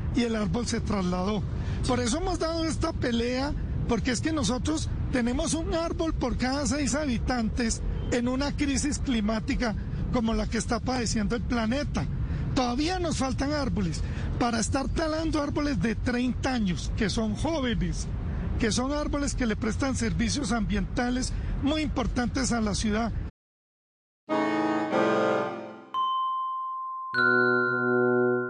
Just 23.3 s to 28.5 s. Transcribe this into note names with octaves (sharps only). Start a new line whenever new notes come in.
A2 C#3 E3 D#4
A2 C3 F3 G3 G#3
C6
B2 F6 F#6
B2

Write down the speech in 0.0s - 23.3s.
y el árbol se trasladó. Por eso hemos dado esta pelea, porque es que nosotros tenemos un árbol por cada seis habitantes en una crisis climática como la que está padeciendo el planeta. Todavía nos faltan árboles para estar talando árboles de 30 años, que son jóvenes, que son árboles que le prestan servicios ambientales muy importantes a la ciudad,